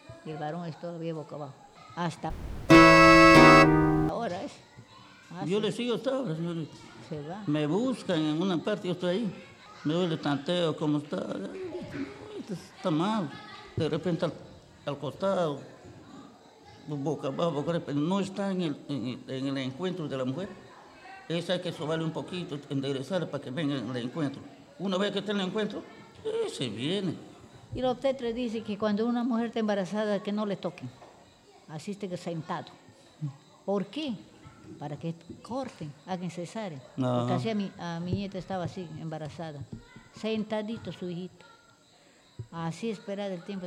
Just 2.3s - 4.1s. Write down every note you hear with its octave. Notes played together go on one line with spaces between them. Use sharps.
E3 A4 C#5 E5 E6
D#3 B3 G4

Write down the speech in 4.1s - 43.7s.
ahora es. Así Yo le sigo hasta ahora, señorita. se va. Me buscan en una parte, yo estoy ahí. Me doy el tanteo, ¿cómo está? Está mal. De repente al, al costado, boca abajo, boca arriba, pero no está en el, en, el- en el encuentro de la mujer. Esa hay que sobarle un poquito, enderezar para que venga en el encuentro. Una vez que está en el encuentro, eh, se viene. Y la obstetra dice que cuando una mujer está embarazada, que no le toquen. Así que sentado. ¿Por qué? Para que corten, hagan cesárea. Porque así a mi, a nieta estaba así, embarazada. Sentadito su hijito. Así esperar el tiempo